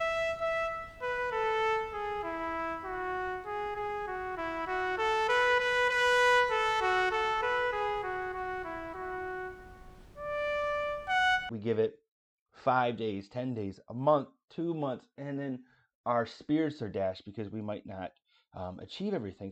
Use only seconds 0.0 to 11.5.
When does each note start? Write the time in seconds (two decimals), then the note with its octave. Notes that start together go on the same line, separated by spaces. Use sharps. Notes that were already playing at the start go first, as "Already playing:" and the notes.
Already playing: E5
0.41 E5
1.02 B4
1.32 A4
1.93 G#4
2.23 E4
2.85 F#4
3.45 G#4
3.76 G#4
4.07 F#4
4.37 E4
4.67 F#4
4.98 A4
5.29 B4
5.59 B4
5.90 B4
6.50 A4
6.81 F#4
7.11 A4
7.42 B4
7.72 G#4
8.03 F#4
8.33 F#4
8.65 E4
8.94 F#4
10.17 D5
11.08 F#5